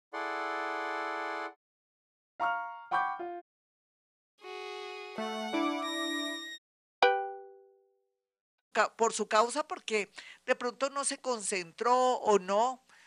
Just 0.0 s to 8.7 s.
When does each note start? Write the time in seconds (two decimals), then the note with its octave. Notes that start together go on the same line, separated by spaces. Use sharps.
0.13 E4 G#4 A4 D5 F#5 C6
2.40 F5 A#5 C#6 F6
2.91 F#5 G5 B5 C#6 D6 G6
3.19 F4
4.42 F#4 G#4
5.18 A3 F#5
5.53 D4 E4 D6
5.85 A#6
7.02 G4 B4 G5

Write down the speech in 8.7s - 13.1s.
por su causa porque de pronto no se concentró o no,